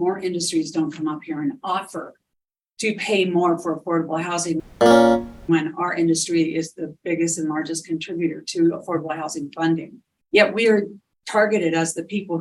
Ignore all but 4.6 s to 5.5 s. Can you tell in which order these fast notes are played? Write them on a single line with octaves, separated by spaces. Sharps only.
A#2 A#3 C#4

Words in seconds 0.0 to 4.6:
more industries don't come up here and offer to pay more for affordable housing